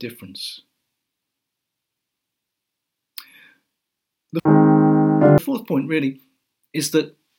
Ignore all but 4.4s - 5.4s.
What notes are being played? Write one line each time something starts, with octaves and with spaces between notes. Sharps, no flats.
D#3 G#3 C4
D3 G3 D4 F4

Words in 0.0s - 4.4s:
difference. The